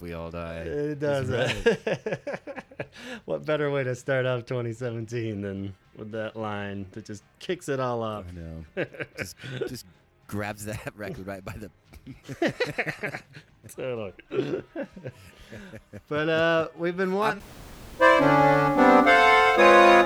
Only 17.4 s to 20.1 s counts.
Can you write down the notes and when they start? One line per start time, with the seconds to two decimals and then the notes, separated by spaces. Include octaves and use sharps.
18.01 E4 C5 D5
18.20 D3 C#4 D4
18.77 G3 B3 C4 D4
19.06 A4 C5 F5 F#5
19.58 G#3 C4 F4 B4 C#5 D#6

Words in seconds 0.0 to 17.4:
we all die. It That's does. what better way to start off 2017 than with that line that just kicks it all off? I know. just, just grabs that record right by the. Totally. but uh, we've been I'm